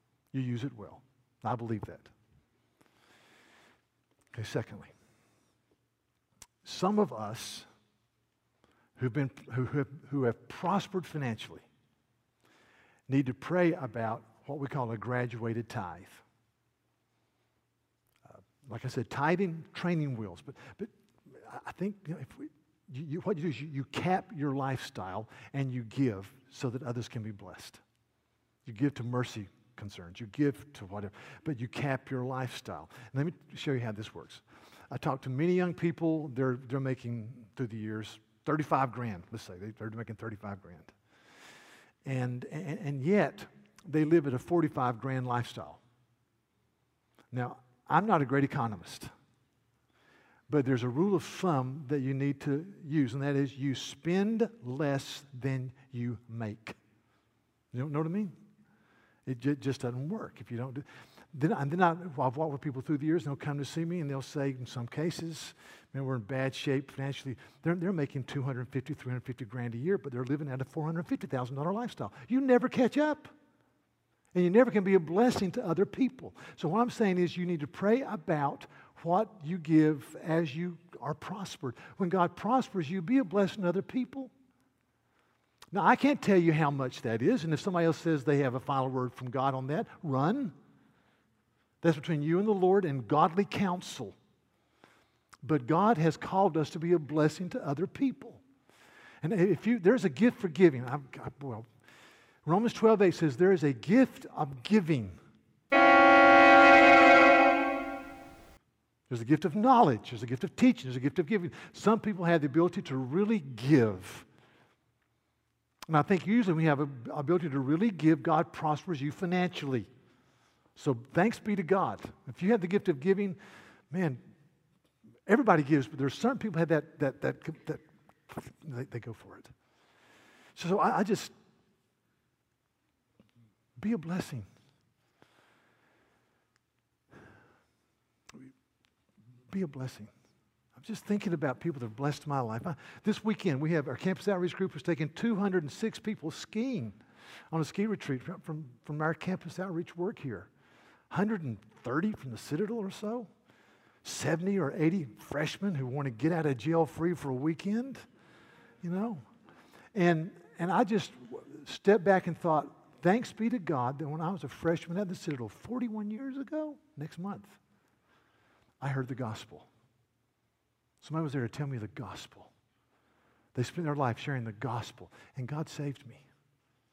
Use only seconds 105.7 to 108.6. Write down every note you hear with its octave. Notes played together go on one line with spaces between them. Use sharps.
C4 C#4 E4 F4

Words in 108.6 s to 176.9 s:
There's a gift of knowledge, there's a gift of teaching, there's a gift of giving. Some people have the ability to really give. And I think usually we have an ability to really give, God prospers you financially. So thanks be to God. If you have the gift of giving, man, Everybody gives, but there's certain people have that, that, that, that they, they go for it. So, so I, I just, be a blessing. Be a blessing. I'm just thinking about people that have blessed my life. I, this weekend, we have our campus outreach group has taken 206 people skiing on a ski retreat from, from, from our campus outreach work here. 130 from the Citadel or so. 70 or 80 freshmen who want to get out of jail free for a weekend, you know. And, and I just stepped back and thought, thanks be to God that when I was a freshman at the Citadel 41 years ago, next month, I heard the gospel. Somebody was there to tell me the gospel. They spent their life sharing the gospel, and God saved me.